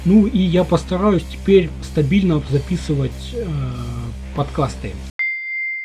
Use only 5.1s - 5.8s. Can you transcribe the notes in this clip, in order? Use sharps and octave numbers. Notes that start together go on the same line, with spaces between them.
C7